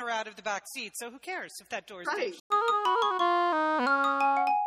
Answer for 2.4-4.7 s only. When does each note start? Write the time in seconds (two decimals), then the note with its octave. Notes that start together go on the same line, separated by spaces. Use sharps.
2.51 G#4 D#6
2.62 A#4
2.68 G#4 D#6
2.85 F#4 B5
2.96 A#4
3.02 G#4 C#6
3.11 F#4
3.19 F4 C#6
3.53 D#4
3.79 B3
3.87 C#4 F6
4.04 D#6
4.21 G#5
4.37 F#5
4.47 G#5